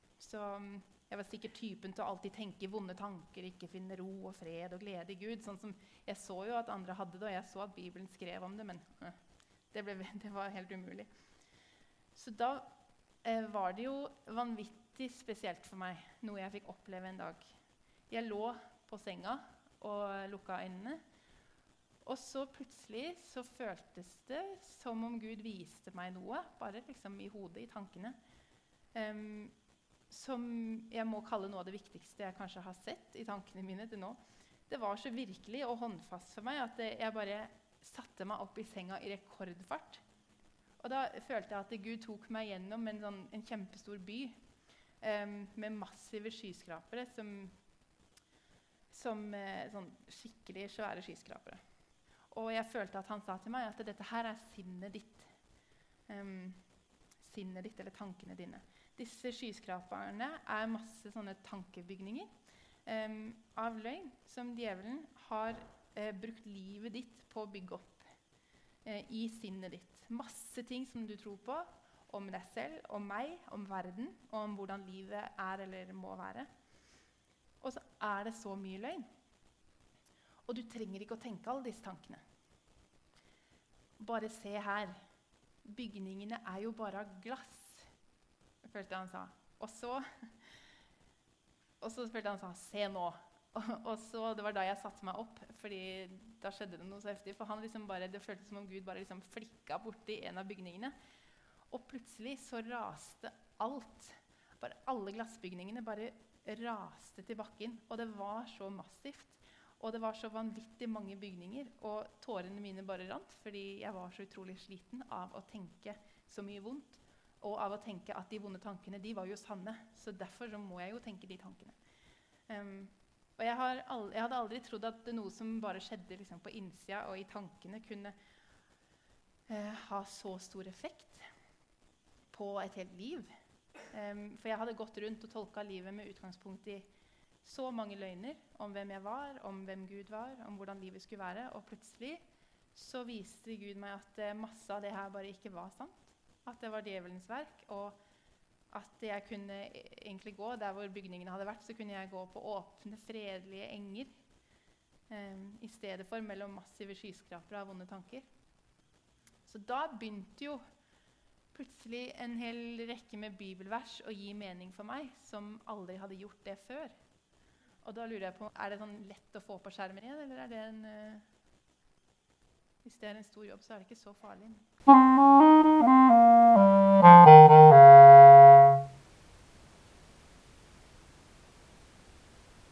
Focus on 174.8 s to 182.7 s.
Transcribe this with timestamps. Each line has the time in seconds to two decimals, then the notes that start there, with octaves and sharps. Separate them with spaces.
174.88 C#4
174.93 C4
175.17 C#4
175.40 D#4
175.63 D#4
175.81 A#3
175.87 C4
176.09 A#3
176.56 G3
177.02 F3
177.25 D#3
177.48 D#3
177.71 C#3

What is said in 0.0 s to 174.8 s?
Så mm, jeg var sikkert typen til å alltid tenke vonde tanker, ikke finne ro og fred og glede i Gud. Sånn som Jeg så jo at andre hadde det, og jeg så at Bibelen skrev om det, men øh, det, ble, det var helt umulig. Så da eh, var det jo vanvittig spesielt for meg, noe jeg fikk oppleve en dag. Jeg lå på senga og lukka øynene. Og så plutselig så føltes det som om Gud viste meg noe, bare liksom i hodet, i tankene, um, som jeg må kalle noe av det viktigste jeg kanskje har sett i tankene mine til nå. Det var så virkelig og håndfast for meg at jeg bare satte meg opp i senga i rekordfart. Og da følte jeg at Gud tok meg gjennom en, sånn, en kjempestor by um, med massive skyskrapere som, som uh, sånn skikkelig svære skyskrapere. Og jeg følte at han sa til meg at dette her er sinnet ditt. Um, sinnet ditt eller tankene dine. Disse skyskraperne er masse sånne tankebygninger um, av løgn som djevelen har uh, brukt livet ditt på å bygge opp eh, i sinnet ditt. Masse ting som du tror på om deg selv, om meg, om verden, og om hvordan livet er eller må være. Og så er det så mye løgn. Og du trenger ikke å tenke alle disse tankene. Bare se her. Bygningene er jo bare av glass, følte han sa. Og så, og så følte han sa, se nå. Og, så, Det var da jeg satte meg opp, fordi da skjedde det noe så heftig. For liksom bare, Det føltes som om Gud bare liksom flikka borti en av bygningene. Og plutselig så raste alt. Bare Alle glassbygningene bare raste til bakken. Og det var så massivt. Og det var så vanvittig mange bygninger. Og tårene mine bare rant fordi jeg var så utrolig sliten av å tenke så mye vondt. Og av å tenke at de vonde tankene de var jo sanne. Så derfor så må jeg jo tenke de tankene. Um, og jeg, aldri, jeg, hadde aldri trodd at noe som bare skjedde liksom, på innsida og i tankene, kunne eh, ha så stor effekt på et helt liv. Um, for jeg hadde gått rundt og tolka livet med utgangspunkt i så mange løgner om hvem jeg var, om hvem Gud var, om hvordan livet skulle være. Og plutselig så viste Gud meg at eh, masse av det her bare ikke var sant. At det var djevelens verk. og at jeg kunne egentlig gå der hvor bygningene hadde vært, så kunne jeg gå på åpne, fredelige enger um, i stedet for mellom massive skyskrapere av vonde tanker. Så da begynte jo plutselig en hel rekke med bibelvers å gi mening for meg, som aldri hadde gjort det før. Og da lurer jeg på, Er det sånn lett å få på skjermen igjen, eller er det en uh, Hvis det er en stor jobb, så er det ikke så farlig.